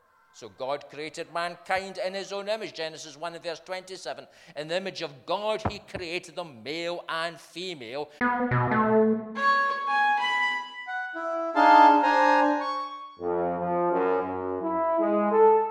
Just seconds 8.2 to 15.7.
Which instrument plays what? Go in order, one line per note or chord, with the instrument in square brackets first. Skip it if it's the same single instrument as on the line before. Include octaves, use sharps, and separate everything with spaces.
[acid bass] B3
B2
A3
[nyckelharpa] C#5 C#6
G#5
B5
[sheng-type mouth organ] F#5
E4
D4 D#4 G#4 F5 A5 C6
D4 C5 G#5 A#5
C#6
[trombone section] F2
F3
F#2
F#2
E4
G#3
A4